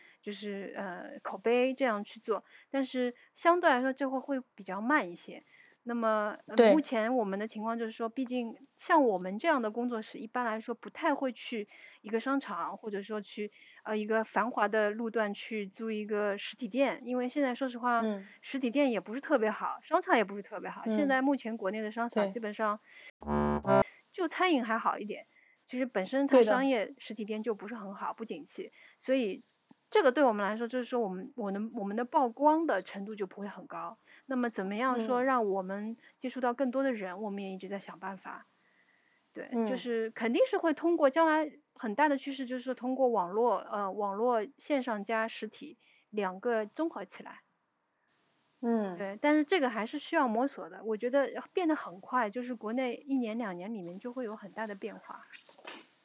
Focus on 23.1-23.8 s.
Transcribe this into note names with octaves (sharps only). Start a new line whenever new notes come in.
D2
C3 G3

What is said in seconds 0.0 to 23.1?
就是呃口碑这样去做，但是相对来说这会会比较慢一些。那么呃目前我们的情况就是说，毕竟像我们这样的工作室，一般来说不太会去一个商场，或者说去呃一个繁华的路段去租一个实体店，因为现在说实话，嗯实体店也不是特别好，商场也不是特别好。现嗯在目前国内的商场基本上